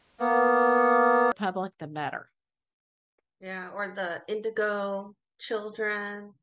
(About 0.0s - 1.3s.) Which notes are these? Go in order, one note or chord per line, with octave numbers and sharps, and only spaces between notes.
A#3 B3